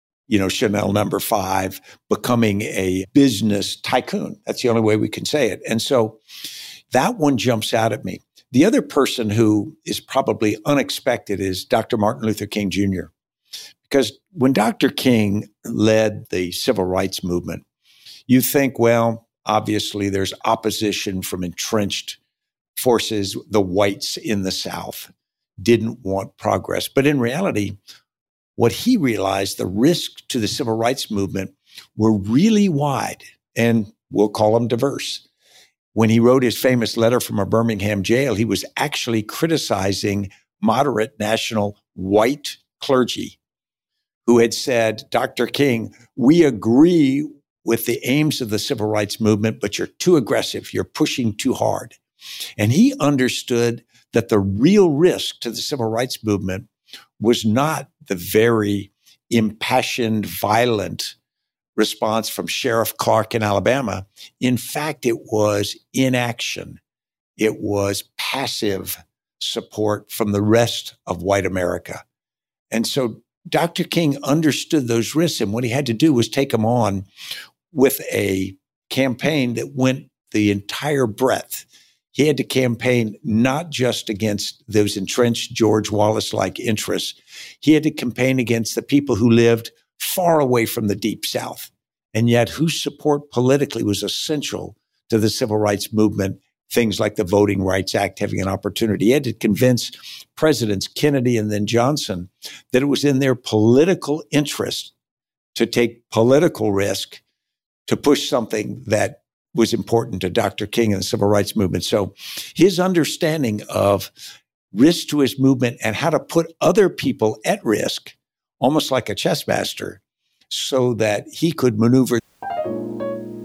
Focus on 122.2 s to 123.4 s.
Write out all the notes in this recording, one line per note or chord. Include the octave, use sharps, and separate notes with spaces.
G5
F5
D#5
A#1 A#2 G#3 D#4 C#5
C#5